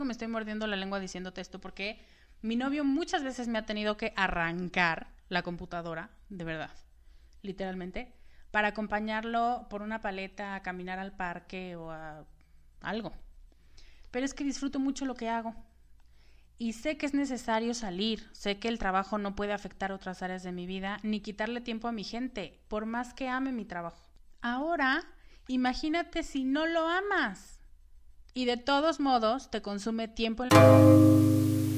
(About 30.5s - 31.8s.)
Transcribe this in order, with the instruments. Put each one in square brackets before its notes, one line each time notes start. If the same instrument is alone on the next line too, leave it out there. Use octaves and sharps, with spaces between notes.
[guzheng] G#2 C3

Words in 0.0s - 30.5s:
me estoy mordiendo la lengua diciéndote esto porque mi novio muchas veces me ha tenido que arrancar la computadora, de verdad, literalmente, para acompañarlo por una paleta a caminar al parque o a algo. Pero es que disfruto mucho lo que hago. Y sé que es necesario salir, sé que el trabajo no puede afectar otras áreas de mi vida ni quitarle tiempo a mi gente, por más que ame mi trabajo. Ahora, imagínate si no lo amas. Y de todos modos te consume tiempo en